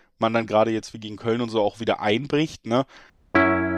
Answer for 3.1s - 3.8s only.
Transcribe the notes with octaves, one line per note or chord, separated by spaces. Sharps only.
F#2 C#4 E4